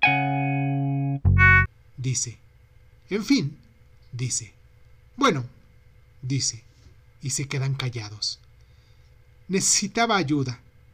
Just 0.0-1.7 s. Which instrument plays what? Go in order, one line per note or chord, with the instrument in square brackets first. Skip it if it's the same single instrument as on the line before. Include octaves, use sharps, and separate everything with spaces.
[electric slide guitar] C#3 F#5 G#5
[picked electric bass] F#1
[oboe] F#4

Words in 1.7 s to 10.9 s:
dice. En fin, dice. Bueno, dice. Y se quedan callados. Necesitaba ayuda,